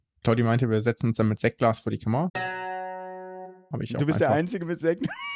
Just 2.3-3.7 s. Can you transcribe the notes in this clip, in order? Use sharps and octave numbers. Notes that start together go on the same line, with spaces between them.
F#3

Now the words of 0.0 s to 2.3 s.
Claudi meinte, wir setzen uns dann mit Sektglas vor die Kamera.